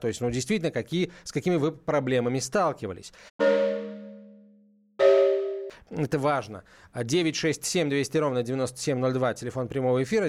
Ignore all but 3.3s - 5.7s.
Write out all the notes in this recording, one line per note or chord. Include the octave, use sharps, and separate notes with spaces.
G#3 D4 A#4 C#5 D#5
G4 C#5 D#5 E5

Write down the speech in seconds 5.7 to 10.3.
Это важно. 967 200 ровно 9702, телефон прямого эфира.